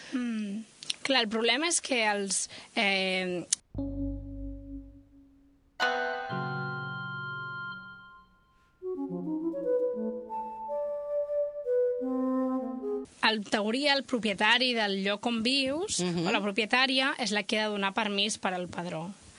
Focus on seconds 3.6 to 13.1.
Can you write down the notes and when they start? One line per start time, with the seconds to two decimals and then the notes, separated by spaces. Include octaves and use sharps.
3.75 G1 C#4
5.80 B3 C4 E5 F#5 A5 F#6
6.30 A#2 C#3 F#3 C6 F6
8.82 F#4
8.96 C#4
9.09 F3
9.25 D#4
9.41 E4
9.53 C#5
9.64 B4
9.80 B4
9.95 A3
10.30 A5
10.69 D5
11.65 B4
12.00 C4
12.61 A#3
12.81 G#4